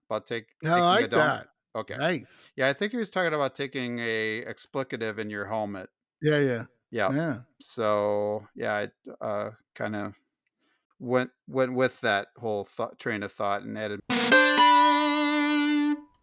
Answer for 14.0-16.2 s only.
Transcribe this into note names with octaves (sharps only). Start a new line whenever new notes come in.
A#3 B3
D4 C5
B5